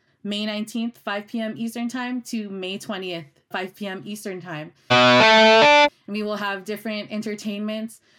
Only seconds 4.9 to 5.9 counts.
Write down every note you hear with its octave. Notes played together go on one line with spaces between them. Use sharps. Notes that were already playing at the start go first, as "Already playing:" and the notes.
Already playing: B2
A3
D4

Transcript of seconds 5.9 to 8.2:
And we will have different entertainments,